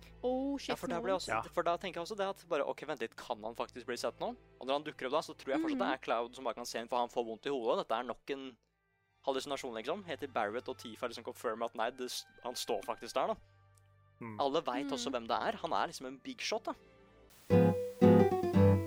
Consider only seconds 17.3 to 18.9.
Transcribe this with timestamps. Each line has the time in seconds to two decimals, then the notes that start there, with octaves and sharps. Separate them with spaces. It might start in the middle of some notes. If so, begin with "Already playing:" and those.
17.50 G#2 F3 G#3 B3 B4
18.01 G#2 F3 G#3 B3 F#4
18.19 G4
18.31 F#4
18.43 F4
18.53 G2 E3 A3 E4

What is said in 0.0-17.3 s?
Oh, shit. Ja, for, også, Ja. for da tenker jeg også det at bare, ok, vent litt, kan han faktisk bli sett nå? Og når han dukker opp da, så tror jeg fortsatt det er Cloud som bare kan se ham, for han får vondt i hodet. Dette er nok en hallusinasjon, liksom. Heter Barrett og Tifa liksom confirmer at nei, det, han står faktisk der, da. Mm. Alle veit også hvem det er. Han er liksom en big shot, da.